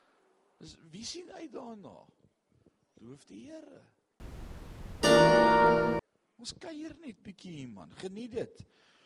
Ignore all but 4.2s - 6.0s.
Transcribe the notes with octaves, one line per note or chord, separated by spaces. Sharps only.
E3 A#3 D4 F4 F#4 A#4 D5 A#5